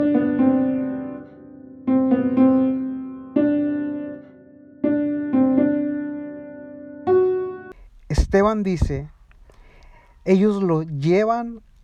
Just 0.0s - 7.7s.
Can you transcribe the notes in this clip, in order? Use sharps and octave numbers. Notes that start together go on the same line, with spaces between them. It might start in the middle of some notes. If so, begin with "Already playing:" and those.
Already playing: D4
B3
C4
C4
B3
C4
D4
D4
C4
D4
F#4